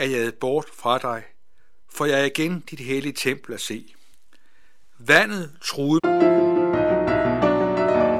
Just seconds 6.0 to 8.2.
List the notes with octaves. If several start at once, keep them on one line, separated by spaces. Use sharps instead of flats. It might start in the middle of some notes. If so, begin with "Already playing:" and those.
F3 F4 F5
F3 E4 E5
F3
F3
B1 D#4 D#5
F#3
B1 E4 E5
B2
F#3 D4 D5
F#3
F#3 E5
D#5
D#2
D5